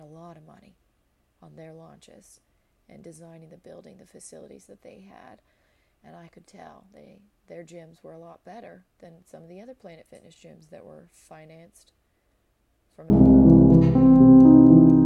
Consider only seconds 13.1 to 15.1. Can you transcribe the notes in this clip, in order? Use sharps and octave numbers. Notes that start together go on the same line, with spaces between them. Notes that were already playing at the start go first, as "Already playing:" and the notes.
Already playing: C2 E3 G#3
C3
E3
E3
C4
C3
D#4
E3